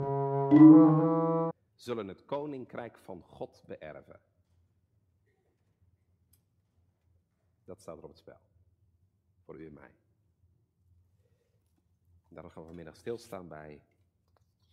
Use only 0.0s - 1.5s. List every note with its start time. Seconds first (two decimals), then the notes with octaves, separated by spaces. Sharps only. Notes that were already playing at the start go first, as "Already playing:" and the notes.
Already playing: C#3
0.51 D4
0.56 D3 D#4
0.71 E3
0.86 D#3
1.00 E3